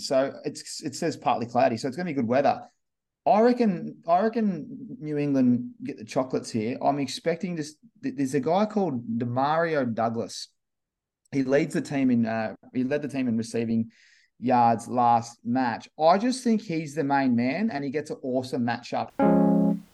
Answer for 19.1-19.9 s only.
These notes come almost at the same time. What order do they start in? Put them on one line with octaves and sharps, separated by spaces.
C#4 G#3 F3